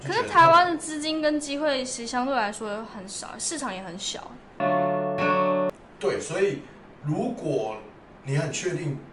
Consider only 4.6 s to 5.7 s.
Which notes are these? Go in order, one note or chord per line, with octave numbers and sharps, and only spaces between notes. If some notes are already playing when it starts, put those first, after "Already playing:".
Already playing: D3 F#3 A3 D4 F4
F#3 A3 D4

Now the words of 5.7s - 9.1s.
对，所以如果你很确定